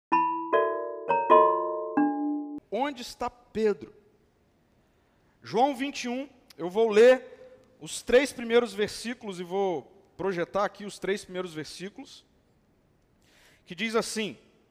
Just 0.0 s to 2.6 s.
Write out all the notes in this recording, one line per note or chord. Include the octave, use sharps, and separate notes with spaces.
E4 A5 B5
F#4 A4 A#4 D5 E5
A#4 C#5 A#5
F4 F#4 A4 D#5 C6
D4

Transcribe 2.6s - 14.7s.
Onde está Pedro? João 21, eu vou ler os três primeiros versículos e vou projetar aqui os três primeiros versículos, que diz assim: